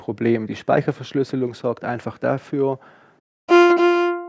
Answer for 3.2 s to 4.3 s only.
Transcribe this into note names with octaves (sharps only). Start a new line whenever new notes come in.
F4
F4